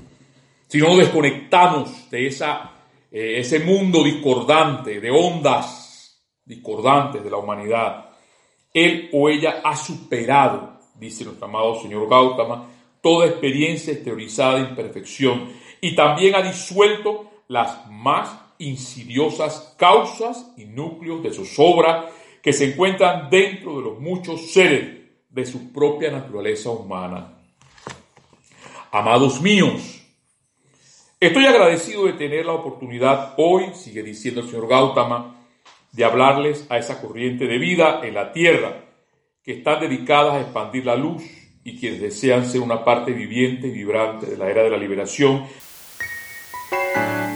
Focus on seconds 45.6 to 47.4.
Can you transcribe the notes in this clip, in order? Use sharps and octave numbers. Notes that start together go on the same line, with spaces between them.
A#6 C#7
B5
F#4 C#5 G5 B5 C7 E7
A2 F#3 D4 G#5 F#6 B6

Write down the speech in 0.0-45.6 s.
Si no nos desconectamos de esa eh, ese mundo discordante, de ondas discordantes de la humanidad, él o ella ha superado, dice nuestro amado señor Gautama, toda experiencia exteriorizada de imperfección y también ha disuelto las más insidiosas causas y núcleos de zozobra que se encuentran dentro de los muchos seres de su propia naturaleza humana. Amados míos, Estoy agradecido de tener la oportunidad hoy, sigue diciendo el señor Gautama, de hablarles a esa corriente de vida en la tierra, que están dedicadas a expandir la luz y quienes desean ser una parte viviente y vibrante de la era de la liberación